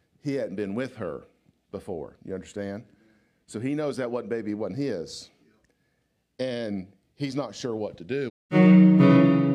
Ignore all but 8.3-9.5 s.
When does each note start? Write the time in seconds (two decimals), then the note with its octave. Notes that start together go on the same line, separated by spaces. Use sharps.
8.51 D#3 F#3
8.98 C#3 E3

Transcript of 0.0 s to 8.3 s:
he hadn't been with her before. You understand? So he knows that what baby wasn't his. And he's not sure what to do.